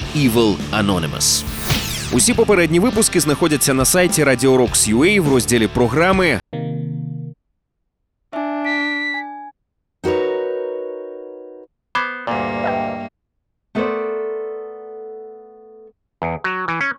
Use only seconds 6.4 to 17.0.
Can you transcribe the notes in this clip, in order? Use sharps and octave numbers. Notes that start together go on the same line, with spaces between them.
C3 D#3 A#3
D4 E5 G#5
B6 D7
G#5
D#4 F#4 A#4 B4 C#5
B3 C5 B5 D6 G#6
D2 G2 A#2 A#3 D5
B4 D#5 E5 G5
A3 B3 A4 A#4 C5 D5
E2
F#3
E3
C#4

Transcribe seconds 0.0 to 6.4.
Evil Anonymous. Усі попередні випуски знаходяться на сайті Radio Rocks.ua в розділі програми.